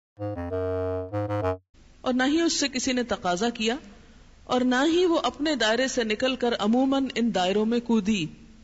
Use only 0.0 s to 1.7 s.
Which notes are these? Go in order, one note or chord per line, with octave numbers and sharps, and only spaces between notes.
G#2
F2
F#2
G#2
G#2
F#2